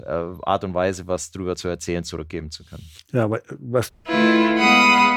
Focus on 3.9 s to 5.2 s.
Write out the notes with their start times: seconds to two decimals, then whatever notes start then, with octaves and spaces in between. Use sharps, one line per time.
4.07 D#3 A3 E4 F4 B4
4.58 G#3 B3 F5 F#5 B5 D#6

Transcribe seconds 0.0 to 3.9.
äh, Art und Weise was drüber zu erzählen, zurückgeben zu können. Ja, aber was